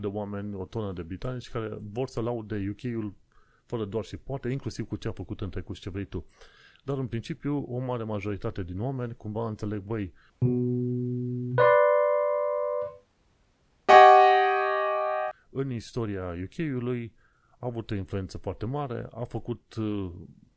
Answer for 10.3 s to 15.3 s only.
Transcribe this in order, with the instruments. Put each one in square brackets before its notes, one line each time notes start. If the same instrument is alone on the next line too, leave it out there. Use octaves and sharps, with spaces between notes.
[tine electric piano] B2
B4 D5 C6
[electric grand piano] G4 D#5 F#5 G#5 C#6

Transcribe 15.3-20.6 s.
în istoria UK-ului a avut o influență foarte mare, a făcut uh,